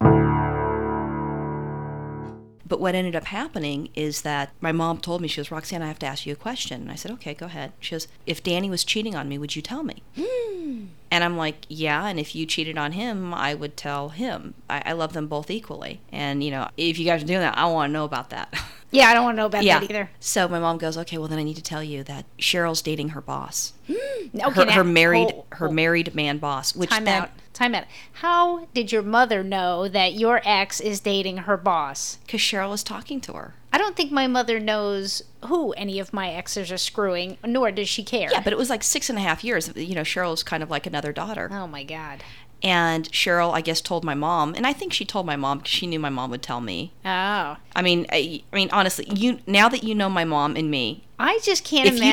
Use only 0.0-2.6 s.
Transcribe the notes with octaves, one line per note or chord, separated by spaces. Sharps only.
D2 A2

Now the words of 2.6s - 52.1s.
But what ended up happening is that my mom told me, she goes, Roxanne, I have to ask you a question. And I said, okay, go ahead. She goes, if Danny was cheating on me, would you tell me? Hmm. And I'm like, yeah, and if you cheated on him, I would tell him. I, I love them both equally. And, you know, if you guys are doing that, I want to know about that. Yeah, I don't want to know about that either. So my mom goes, okay, well, then I need to tell you that Cheryl's dating her boss. Hmm, okay, her, her married hold- her married man boss, which Time then, out. Time out. How did your mother know that your ex is dating her boss? because Cheryl was talking to her. I don't think my mother knows who any of my exes are screwing, nor does she care. Yeah, but it was like six and a half years. You know, Cheryl's kind of like another daughter. oh my god. And Cheryl, I guess, told my mom, and I think she told my mom because she knew my mom would tell me. Oh, I mean, I, I mean, honestly, you now that you know my mom and me, I just can't if imagine.